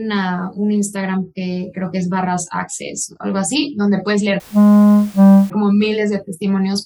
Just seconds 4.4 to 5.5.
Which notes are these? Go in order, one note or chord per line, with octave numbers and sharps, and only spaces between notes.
G#3
G3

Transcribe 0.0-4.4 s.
una, un Instagram que creo que es barras access, algo así, donde puedes leer